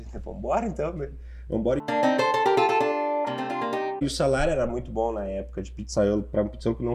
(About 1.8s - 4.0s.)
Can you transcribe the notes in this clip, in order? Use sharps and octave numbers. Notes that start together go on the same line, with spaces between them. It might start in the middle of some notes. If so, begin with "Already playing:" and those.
Already playing: D3 A3
A#3 D4
C4 D#4
A4 C5
A4 C5
G4 A#4
F4 A4
F4 A4
D4 F4
C3 G3 A#3
A3 C4
D4 F4
A#3
D#4 G4